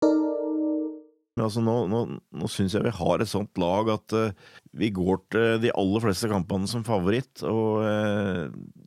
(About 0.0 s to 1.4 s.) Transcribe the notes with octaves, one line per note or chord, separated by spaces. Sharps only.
D#4 A4 A#4 D5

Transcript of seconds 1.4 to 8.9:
Men altså, nå, nå, nå syns jeg vi har et sånt lag at uh, vi går til de aller fleste kampene som favoritt. Og uh,